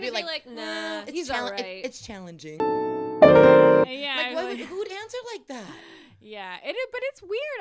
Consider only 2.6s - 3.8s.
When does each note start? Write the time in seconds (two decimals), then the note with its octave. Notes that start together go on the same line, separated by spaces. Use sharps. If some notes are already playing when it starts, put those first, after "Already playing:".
Already playing: F#3 C4 D#4 A4 A5
3.21 D#3 F#3 A3 C4 D5
3.28 C5
3.35 A#4
3.43 C4 C5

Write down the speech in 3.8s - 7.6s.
Yeah, like, why like- would, who'd answer like that? Yeah, it is, but it's weird.